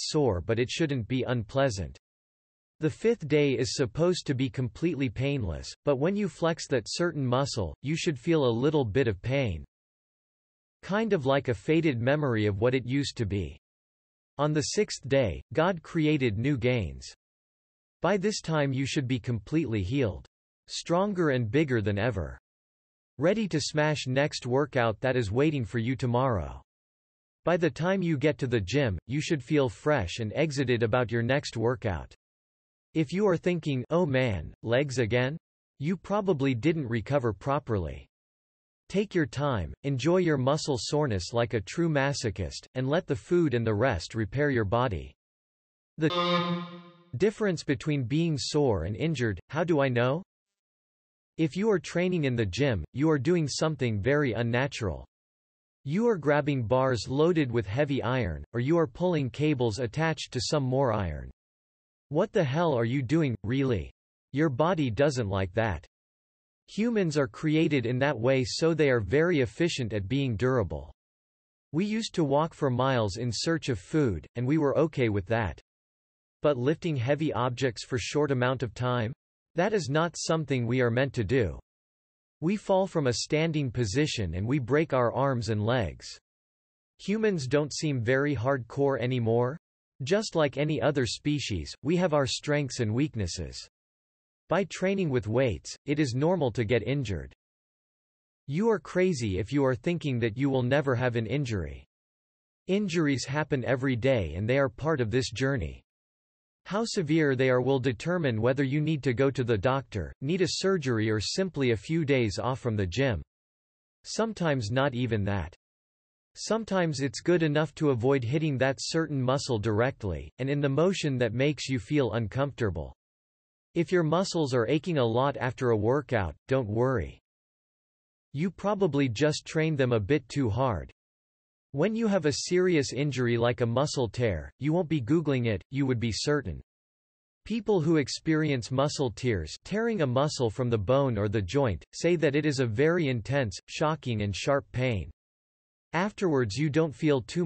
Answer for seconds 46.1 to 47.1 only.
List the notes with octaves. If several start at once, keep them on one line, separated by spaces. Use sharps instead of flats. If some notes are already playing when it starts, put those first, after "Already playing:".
Already playing: F3